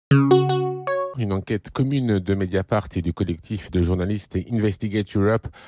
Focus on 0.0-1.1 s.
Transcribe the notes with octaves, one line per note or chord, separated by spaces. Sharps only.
C#3
F#4
F#4
C#5